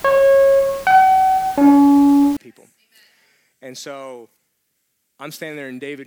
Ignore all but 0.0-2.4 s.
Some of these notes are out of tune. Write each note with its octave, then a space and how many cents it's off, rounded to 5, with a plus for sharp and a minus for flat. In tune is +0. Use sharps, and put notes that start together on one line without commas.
C#5 -25
F#5 +40
C#4 +35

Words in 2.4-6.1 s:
people. And so I'm standing there, and David